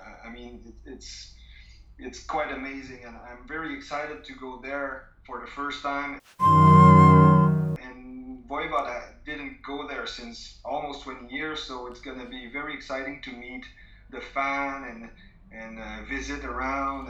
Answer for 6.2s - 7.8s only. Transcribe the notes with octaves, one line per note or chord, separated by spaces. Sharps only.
F#2 D#3 C6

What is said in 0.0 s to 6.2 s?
I mean, it, it's it's quite amazing, and I'm very excited to go there for the first time.